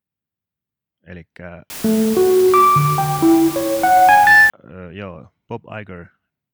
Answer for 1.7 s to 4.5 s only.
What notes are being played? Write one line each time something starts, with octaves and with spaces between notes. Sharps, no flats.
A3
F#4
D6
D3
G5
E4
C#5
F#5
G#5
A6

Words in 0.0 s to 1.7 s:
eli